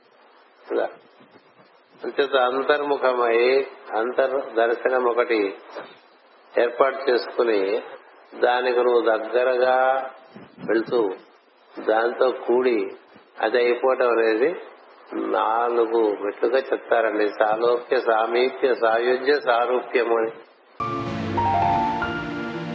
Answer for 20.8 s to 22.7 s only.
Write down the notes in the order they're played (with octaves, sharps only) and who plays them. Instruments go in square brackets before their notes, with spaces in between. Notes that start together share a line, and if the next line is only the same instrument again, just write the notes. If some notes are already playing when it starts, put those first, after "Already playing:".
Already playing: [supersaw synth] A#2 A3 C#4 F4 [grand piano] C#6 D6
[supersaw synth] G2 E3 A3 C#4 F4
[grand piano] A#5
G5
F5
A5
[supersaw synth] E3 A#3 D4 F4
[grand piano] F6